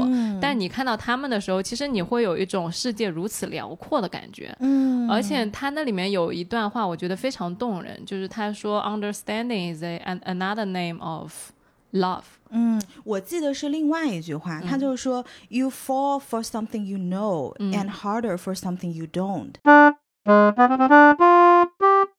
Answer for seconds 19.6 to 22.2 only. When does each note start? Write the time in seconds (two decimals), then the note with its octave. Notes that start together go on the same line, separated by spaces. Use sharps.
19.67 D4
20.28 G#3
20.58 B3
20.69 C4
20.79 C4
20.90 D4
21.20 F4
21.81 G4